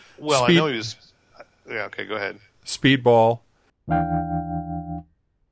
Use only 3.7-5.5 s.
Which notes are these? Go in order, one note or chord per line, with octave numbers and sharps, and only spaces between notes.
D#2 E3 D4 F5 G5